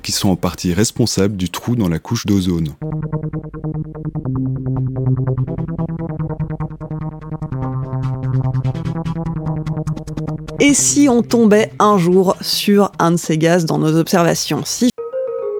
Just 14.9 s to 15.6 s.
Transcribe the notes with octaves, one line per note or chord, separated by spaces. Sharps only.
A#4
C5
A#4
A#4
G#4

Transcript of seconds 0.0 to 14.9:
qui sont en partie responsables du trou dans la couche d'ozone. Et si on tombait un jour sur un de ces gaz dans nos observations Si